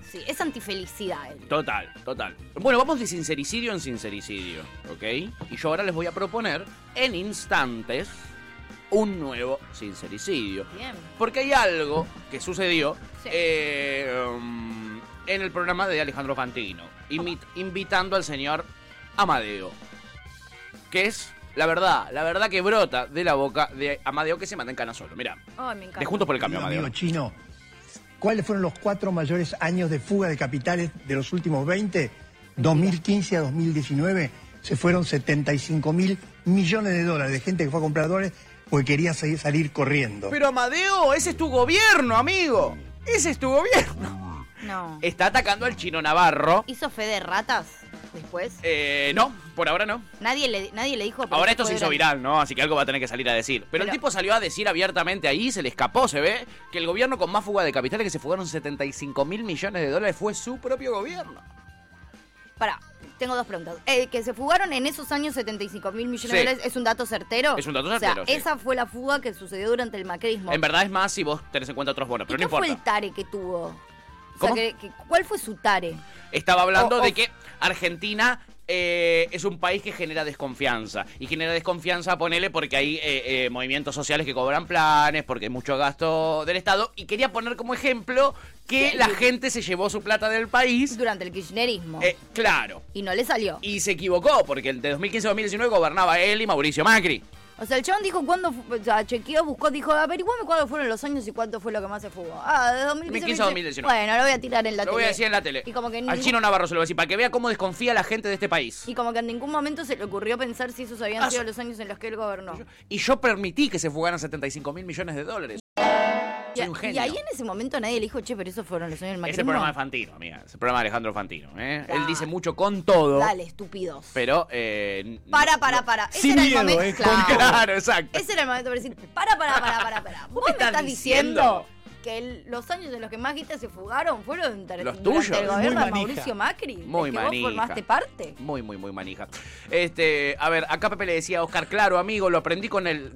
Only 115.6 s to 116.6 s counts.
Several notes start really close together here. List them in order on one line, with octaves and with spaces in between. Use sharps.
G#3 B3 A3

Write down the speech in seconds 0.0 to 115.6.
sí, es antifelicidad él. Total, total. Bueno, vamos de sincericidio en sincericidio, ¿ok? Y yo ahora les voy a proponer en instantes un nuevo sincericidio. Bien. Porque hay algo que sucedió eh, um, en el programa de Alejandro Fantino, invitando al señor Amadeo. Que es la verdad, la verdad que brota de la boca de Amadeo que se manda en cana solo. Mira, Ay, me encanta. de Juntos por el Cambio, Amigo Amadeo. chino, ¿cuáles fueron los cuatro mayores años de fuga de capitales de los últimos 20? 2015 a 2019 se fueron 75 mil millones de dólares de gente que fue a comprar dólares porque quería salir, salir corriendo. Pero Amadeo, ese es tu gobierno, amigo. Ese es tu gobierno. No. Está atacando al chino Navarro. ¿Hizo fe de ratas después? Eh, no, por ahora no. Nadie le, nadie le dijo. Ahora esto se hizo viral, ¿no? Así que algo va a tener que salir a decir. Pero, el tipo salió a decir abiertamente ahí, se le escapó, se ve, que el gobierno con más fuga de capitales, que se fugaron 75 mil millones de dólares, fue su propio gobierno. Pará, tengo dos preguntas. Eh, que se fugaron en esos años 75 mil millones Sí. de dólares, ¿es un dato certero? Es un dato O certero, sí. esa fue la fuga que sucedió durante el macrismo. En verdad es más si vos tenés en cuenta otros bonos, pero ¿Y no qué fue el tare que tuvo? O sea, que- que- ¿cuál fue su tare? Estaba hablando O- o- de que Argentina eh, es un país que genera desconfianza. Y genera desconfianza, ponele, porque hay eh, eh, movimientos sociales que cobran planes, porque hay mucho gasto del Estado. Y quería poner como ejemplo que la gente se llevó su plata del país. Durante el kirchnerismo. Eh, claro. y no le salió. Y se equivocó, porque de 2015 a 2019 gobernaba él y Mauricio Macri. O sea, el chabón dijo cuándo, o sea, chequeó, buscó, dijo, averiguame cuándo fueron los años y cuánto fue lo que más se fugó. Ah, de 2015, 2015 a 2019. Bueno, lo voy a tirar en la Lo tele. voy a decir en la tele. Y como que en Al ningún- chino Navarro se lo voy a decir, para que vea cómo desconfía la gente de este país. Y como que en ningún momento se le ocurrió pensar si esos habían Ah, sido los años en los que él gobernó. Y yo permití que se fugaran 75 mil millones de dólares.